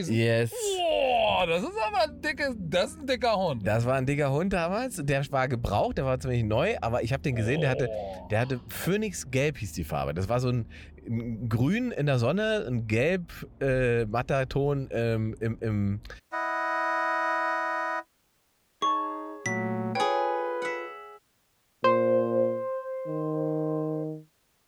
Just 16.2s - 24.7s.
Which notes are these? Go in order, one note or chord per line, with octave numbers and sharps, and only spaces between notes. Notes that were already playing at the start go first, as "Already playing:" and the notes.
E4 D#5 F#5
D#4 G#4 C#5 A5 C#6
A#2 F#3 A3 B6
F4 G#4 A4 B4 C#5 G5
E5 F#5
A#2 C5
D#3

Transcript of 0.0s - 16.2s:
Yes. Oh, das ist aber ein dickes, das ist ein dicker Hund. Das war ein dicker Hund damals. Der war gebraucht, der war ziemlich neu, aber ich habe den gesehen, der hatte, der hatte Phoenix Gelb hieß die Farbe. Das war so ein, ein Grün in der Sonne, ein Gelb äh, matter Ton ähm, im, im,